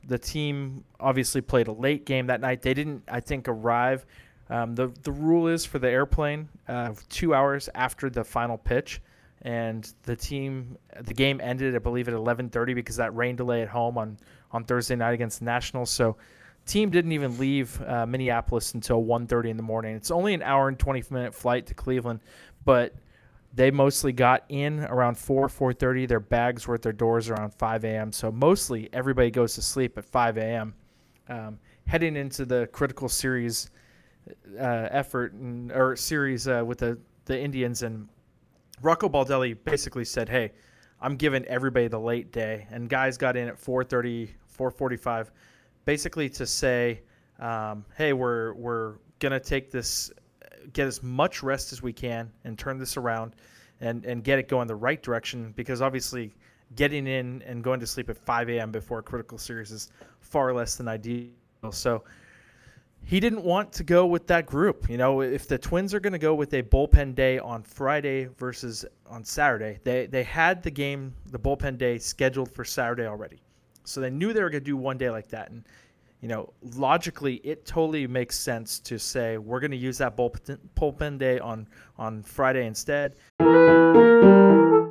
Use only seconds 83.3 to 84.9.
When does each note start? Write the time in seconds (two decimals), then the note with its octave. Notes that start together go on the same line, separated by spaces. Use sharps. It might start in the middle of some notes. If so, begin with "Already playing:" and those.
83.40 E3 A#4
83.54 B4
83.67 E3
83.94 A#3 A#4
84.22 G3
84.49 E3
84.71 A4